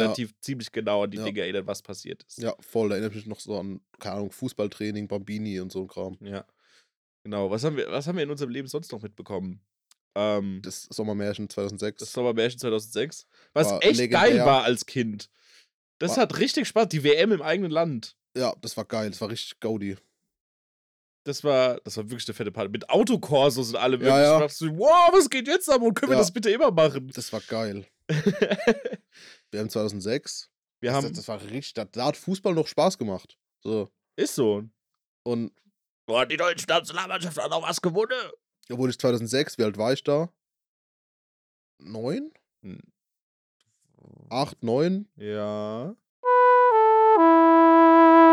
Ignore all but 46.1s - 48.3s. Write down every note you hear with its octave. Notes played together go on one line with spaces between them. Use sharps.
B4
A4
E4